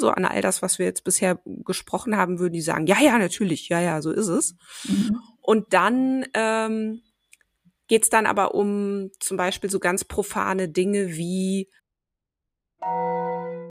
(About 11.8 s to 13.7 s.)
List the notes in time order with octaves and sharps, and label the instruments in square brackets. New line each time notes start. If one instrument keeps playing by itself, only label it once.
[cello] F3 B4 [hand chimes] E5 F#5 A#5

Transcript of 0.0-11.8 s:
so an all das, was wir jetzt bisher gesprochen haben, würden die sagen, ja, ja, natürlich, ja, ja, so ist es. Mhm. Und dann ähm, geht es dann aber um zum Beispiel so ganz profane Dinge wie